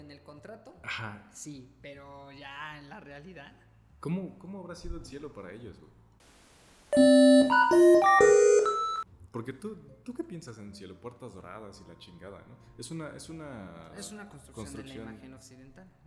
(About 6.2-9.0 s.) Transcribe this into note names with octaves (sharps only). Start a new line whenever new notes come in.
C4 D5
A#5 B5 F#6
F4 D#5
G5 D6 A#6
G#4 A#4 B4
E6